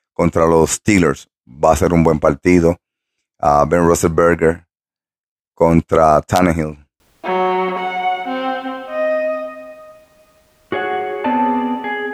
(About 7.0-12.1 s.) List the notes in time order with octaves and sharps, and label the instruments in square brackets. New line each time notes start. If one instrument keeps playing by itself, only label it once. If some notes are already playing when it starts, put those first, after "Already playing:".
[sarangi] F#3
F#5
C4
D#5
[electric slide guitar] F#4 G#4 C#5 D#5 F#5
B3 C4 G#4 B4 D5 A5
G#4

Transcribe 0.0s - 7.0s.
contra los Steelers. Va a ser un buen partido. Uh, ben Roethlisberger contra Tannehill.